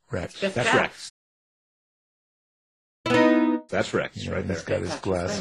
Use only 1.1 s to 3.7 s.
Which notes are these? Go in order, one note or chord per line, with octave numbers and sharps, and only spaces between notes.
B3 D#4 E4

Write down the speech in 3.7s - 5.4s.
That's Rex You know, right and there. he's got his glass Rex.